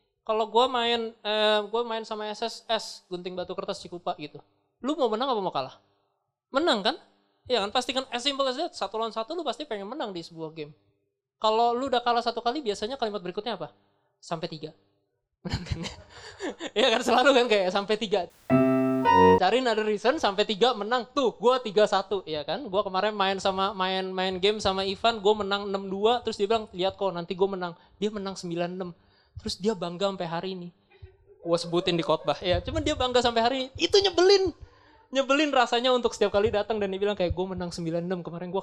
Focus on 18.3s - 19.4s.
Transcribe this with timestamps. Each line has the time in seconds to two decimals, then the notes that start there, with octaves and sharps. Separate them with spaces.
18.50 C3 E5
19.05 F#2 B4 A#5